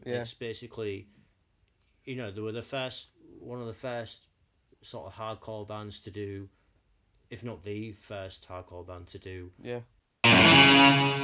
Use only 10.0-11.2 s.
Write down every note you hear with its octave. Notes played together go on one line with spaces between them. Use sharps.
A#2
F#2
A2
E3
C#3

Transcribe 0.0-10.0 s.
Yeah. It's basically, you know, they were the first one of the first sort of hardcore bands to do, if not the first hardcore band to do yeah,